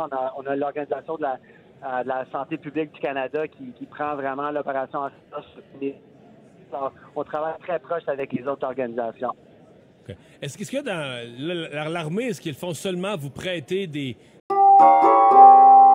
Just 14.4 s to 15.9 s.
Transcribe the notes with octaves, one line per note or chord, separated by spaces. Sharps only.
G4
D#4 C#5 F5
E4 G4 A4 C#5
G3 C4 G4 G#4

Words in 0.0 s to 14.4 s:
On a, on a l'Organisation de la, euh, de la santé publique du Canada qui, prend vraiment l'opération en On travaille très proche avec les autres organisations. Est-ce qu'est-ce que dans l- l'armée, est-ce qu'ils font seulement vous prêter des,